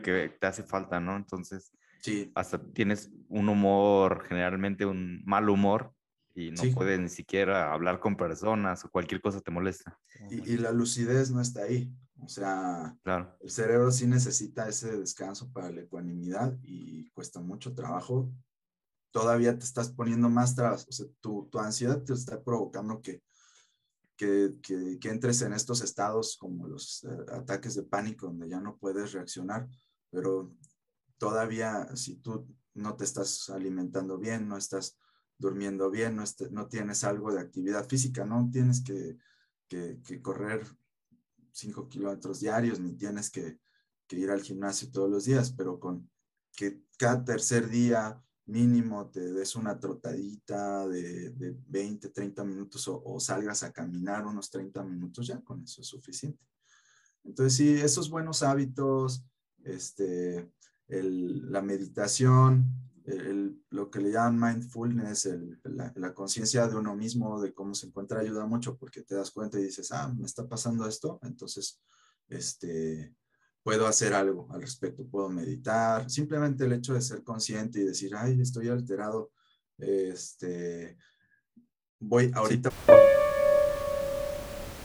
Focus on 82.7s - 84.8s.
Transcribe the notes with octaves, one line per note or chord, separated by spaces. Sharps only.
C#5 D5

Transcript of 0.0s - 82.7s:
que te hace falta, ¿no? Entonces, sí. hasta tienes un humor, generalmente un mal humor, y no puedes ni siquiera hablar con personas o cualquier cosa te molesta. Y, y, la lucidez no está ahí. O sea, claro. el cerebro sí necesita ese descanso para la ecuanimidad y cuesta mucho trabajo. Todavía te estás poniendo más trabas. O sea, tu, tu ansiedad te está provocando que, que, que, entres en estos estados como los eh, ataques de pánico donde ya no puedes reaccionar. Pero todavía si tú no te estás alimentando bien, no estás durmiendo bien, no, este, no tienes algo de actividad física, no tienes que, correr 5 kilómetros diarios, ni tienes que, ir al gimnasio todos los días, pero con que cada tercer día mínimo te des una trotadita de, de 20, 30 minutos o, salgas a caminar unos 30 minutos, ya con eso es suficiente. Entonces, sí, esos buenos hábitos, este, la meditación, lo que le llaman mindfulness, la, conciencia de uno mismo, de cómo se encuentra, ayuda mucho porque te das cuenta y dices, ah, me está pasando esto, entonces, este, puedo hacer algo al respecto, puedo meditar, simplemente el hecho de ser consciente y decir, ay, estoy alterado, este, voy, ahorita